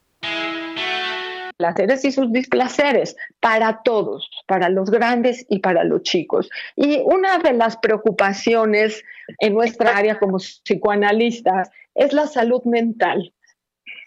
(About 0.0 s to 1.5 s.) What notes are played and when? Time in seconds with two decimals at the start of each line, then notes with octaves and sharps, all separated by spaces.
0.24 G#3 E4
0.77 A3 F#4